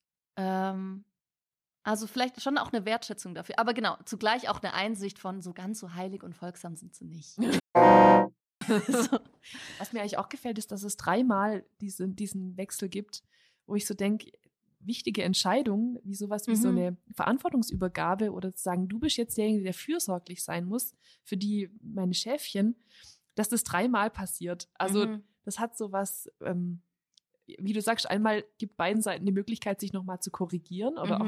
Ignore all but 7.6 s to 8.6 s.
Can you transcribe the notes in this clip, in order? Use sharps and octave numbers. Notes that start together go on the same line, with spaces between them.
B2 F3 G3 D#4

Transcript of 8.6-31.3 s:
so. Was mir eigentlich auch gefällt, ist, dass es dreimal diese, diesen Wechsel gibt, wo ich so denke, wichtige Entscheidungen, wie sowas wie mhm. so eine Verantwortungsübergabe oder zu sagen, du bist jetzt derjenige, der fürsorglich sein muss für die, meine Schäfchen, dass das dreimal passiert. Also mhm. das hat sowas, ähm, wie du sagst, einmal gibt beiden Seiten die Möglichkeit, sich nochmal zu korrigieren oder mhm.